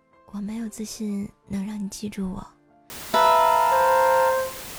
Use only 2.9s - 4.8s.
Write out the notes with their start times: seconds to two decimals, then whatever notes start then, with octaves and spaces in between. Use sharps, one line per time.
3.14 B4 E5 F5 A5 A#5
3.72 C5